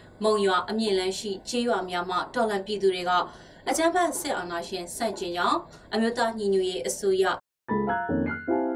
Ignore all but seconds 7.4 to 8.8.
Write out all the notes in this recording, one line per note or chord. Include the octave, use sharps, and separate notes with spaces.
C#2 G#3 A4 B5 A6
F5 A#5 E6 F#6 G#6
F2 D#3 A#3 C#4
F6 F#6 C7
C4 E4 G4 F5 G#5 A5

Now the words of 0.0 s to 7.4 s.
မုံရွာအမြင့်လန်းရှိချေးရွာများမှတော်လှန်ပြည်သူတွေကအကြမ်းဖက်စစ်အာဏာရှင်စန့်ကျင်ကြောင်းအမျိုးသားညီညွတ်ရေးအစိုးရ